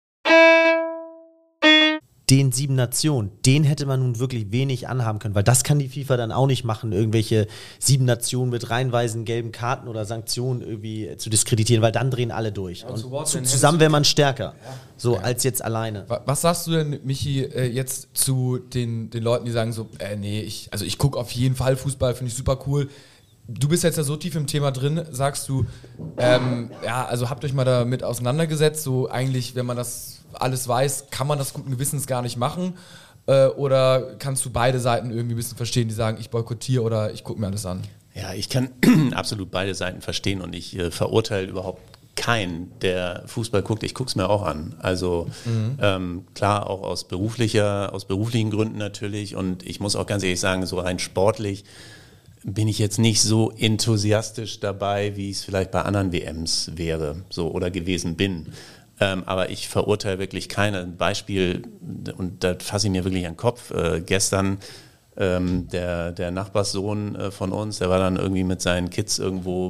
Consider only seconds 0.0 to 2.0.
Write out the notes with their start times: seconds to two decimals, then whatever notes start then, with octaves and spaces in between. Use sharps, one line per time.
0.25 E4
1.62 D#4